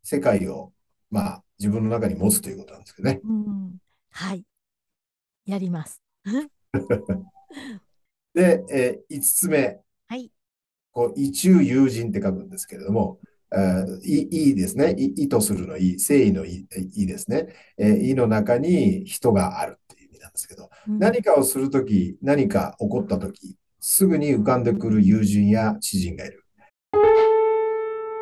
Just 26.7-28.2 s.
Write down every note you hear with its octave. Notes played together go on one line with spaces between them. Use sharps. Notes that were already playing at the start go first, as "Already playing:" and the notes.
G#4
A4